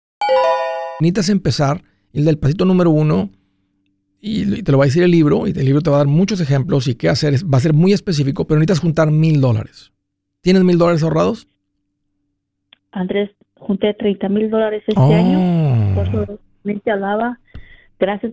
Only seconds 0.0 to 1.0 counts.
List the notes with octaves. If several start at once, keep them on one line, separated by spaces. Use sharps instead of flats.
G#5
C5
B5
E5